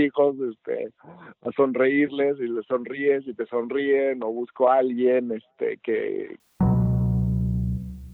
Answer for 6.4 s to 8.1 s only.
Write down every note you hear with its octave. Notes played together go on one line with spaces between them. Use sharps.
C#2 B2 F#3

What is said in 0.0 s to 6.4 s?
hijos este, a sonreírles y les sonríes y te sonríen, o busco a alguien este, que,